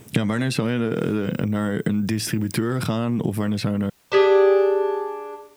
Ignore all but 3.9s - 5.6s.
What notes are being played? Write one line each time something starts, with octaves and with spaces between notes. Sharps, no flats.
D4 G4 G#4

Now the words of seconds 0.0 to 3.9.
Ja, wanneer zou je de- de- naar een distributeur gaan of wanneer zou je naar